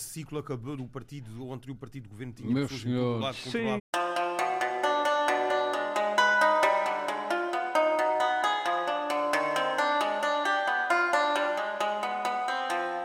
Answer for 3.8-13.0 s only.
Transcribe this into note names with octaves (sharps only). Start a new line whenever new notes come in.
F3
F3
B2
B2
D4
D4
B2
D4
G#3
G#3
B4
D#4
G3
D3
G#3
F4
B3
D#4
B2
B3
G#4
F3
D4
D3
D#3
C4
D4
G#3
D4
G4
B3
F4
D4
G3
G#3
G#3
B3
B3
C4
F3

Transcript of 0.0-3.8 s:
ciclo acabou do partido, onde o partido do governo tinha Meus senhores. Sim,